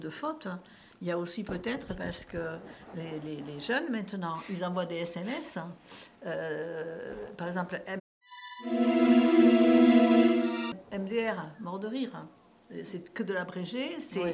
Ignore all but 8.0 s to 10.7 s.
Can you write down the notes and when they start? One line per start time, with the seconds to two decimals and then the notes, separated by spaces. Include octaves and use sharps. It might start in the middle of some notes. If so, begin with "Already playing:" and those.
8.20 B5 A6
8.58 A#3 B3 E4 F4 E5 F5
10.26 A#5 D6 E6 F6